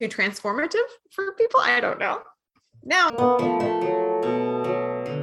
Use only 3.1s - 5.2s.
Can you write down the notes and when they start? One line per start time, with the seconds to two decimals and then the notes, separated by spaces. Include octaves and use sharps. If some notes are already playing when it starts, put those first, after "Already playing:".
Already playing: A#3
3.18 B3
3.39 F3 A3
3.60 A3
3.81 F#3
4.23 B2
4.64 F#3
5.06 D3